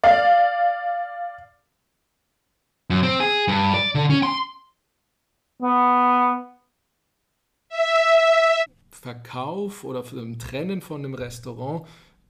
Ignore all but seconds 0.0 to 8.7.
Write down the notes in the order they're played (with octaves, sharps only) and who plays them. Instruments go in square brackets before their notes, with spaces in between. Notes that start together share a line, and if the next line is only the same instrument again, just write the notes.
[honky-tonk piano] D5 F5
[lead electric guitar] F#2
C4
G#4
G2
D5
D3
C#4
C6
[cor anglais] B3
[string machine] E5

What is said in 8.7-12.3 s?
Verkauf oder dem Trennen von dem Restaurant